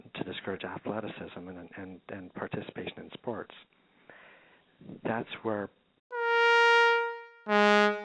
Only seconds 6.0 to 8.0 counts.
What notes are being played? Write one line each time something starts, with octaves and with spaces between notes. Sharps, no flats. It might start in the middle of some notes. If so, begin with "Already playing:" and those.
A#4
G#3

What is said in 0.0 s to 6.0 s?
to discourage athleticism and, and and participation in sports. That's where